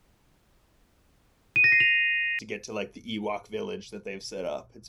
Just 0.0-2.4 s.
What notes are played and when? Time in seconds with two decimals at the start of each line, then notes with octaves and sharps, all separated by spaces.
1.56 D#7
1.64 A#6
1.72 C7
1.80 F7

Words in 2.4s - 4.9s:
to get to like the Ewok village that they've set up. It's